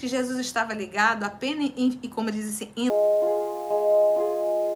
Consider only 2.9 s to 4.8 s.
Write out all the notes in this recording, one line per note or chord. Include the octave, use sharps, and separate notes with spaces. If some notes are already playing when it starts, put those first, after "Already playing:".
Already playing: G#3 F4 G#4
F4 G#4
G#3
F4 G#4